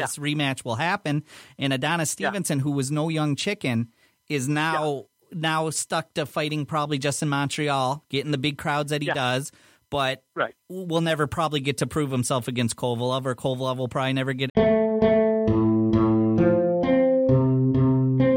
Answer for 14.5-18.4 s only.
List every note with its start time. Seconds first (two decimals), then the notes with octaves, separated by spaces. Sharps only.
14.57 A3
15.02 A3
15.47 A2
15.93 A2
16.38 F3
16.83 C4
17.29 C3
17.74 C3
18.20 C4